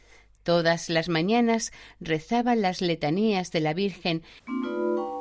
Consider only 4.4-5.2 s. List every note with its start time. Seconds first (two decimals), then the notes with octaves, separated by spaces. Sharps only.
4.47 A#3 C4 D4 F4
4.62 A3 D#4 F4 B4 D5 B5
4.97 D4 B4 G5 A#5 C#6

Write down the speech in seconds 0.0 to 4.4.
Todas las mañanas rezaba las letanías de la Virgen